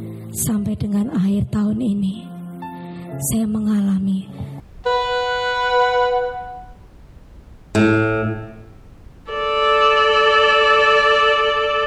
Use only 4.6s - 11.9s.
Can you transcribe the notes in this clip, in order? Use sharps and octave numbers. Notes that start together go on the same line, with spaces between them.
B4 F#5
A2
A4 D5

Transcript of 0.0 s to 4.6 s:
sampai dengan akhir tahun ini. Saya mengalami